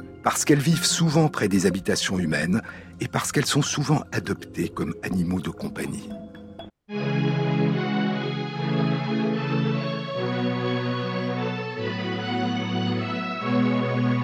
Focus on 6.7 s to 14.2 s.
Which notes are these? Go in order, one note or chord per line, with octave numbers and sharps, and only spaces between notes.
C#3 E3 G#3 G#4 G#5
F#4 F#5
G#4 G#5
C#3 E3 A3
A4 A5
C#5 C#6
B2 F#3 B3
C#5 C#6
A4 A5
A2 F#3 B3 B4 B5
F#5 F#6
E5 E6
B2 G#3 B3 C#5 C#6
C#5 C#6